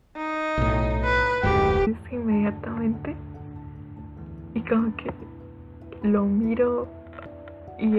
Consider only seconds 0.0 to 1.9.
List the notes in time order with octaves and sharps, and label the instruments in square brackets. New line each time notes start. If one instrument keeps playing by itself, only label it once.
[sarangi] D#4
[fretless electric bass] B1 A2
[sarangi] B4
[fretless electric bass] F1 D2 G#2 [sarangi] G4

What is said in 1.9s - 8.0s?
es inmediatamente. Y como que lo miro y